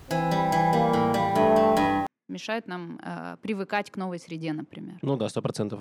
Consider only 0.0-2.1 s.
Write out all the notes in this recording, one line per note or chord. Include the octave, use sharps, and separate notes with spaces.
E3 C4
G3
E3
G3 A#3
A2
G3
G2 A3
C4
G2